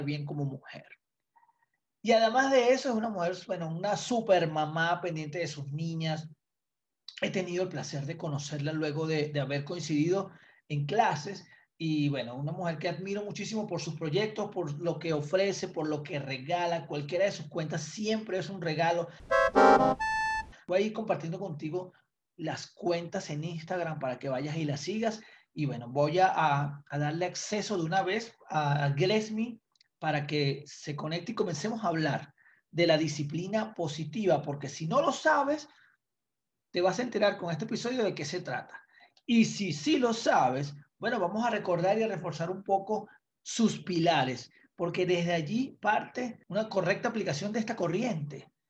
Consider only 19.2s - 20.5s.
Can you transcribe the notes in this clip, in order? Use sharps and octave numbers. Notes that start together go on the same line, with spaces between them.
C5 C#5 E5
G#3 C4 C#4 G4 A4 A#4
C#3 E3 G#3 C4
A5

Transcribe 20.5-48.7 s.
Voy a ir compartiendo contigo las cuentas en Instagram para que vayas y las sigas y bueno, voy a, darle acceso de una vez a Glesmi para que se conecte y comencemos a hablar de la disciplina positiva, porque si no lo sabes, te vas a enterar con este episodio de qué se trata. Y si sí lo sabes, bueno, vamos a recordar y a reforzar un poco sus pilares, porque desde allí parte una correcta aplicación de esta corriente.